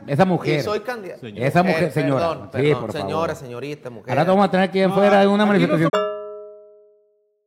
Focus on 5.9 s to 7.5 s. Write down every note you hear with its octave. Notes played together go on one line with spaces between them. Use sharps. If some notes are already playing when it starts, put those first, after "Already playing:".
G#4 D#5 B5 E6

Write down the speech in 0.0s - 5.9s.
Esa mujer. Y soy candidata. Esa mujer, señora. Perdón, Sí, perdón, por favor. señora, señorita, mujer. Ahora te vamos a tener aquí No, afuera de una manifestación.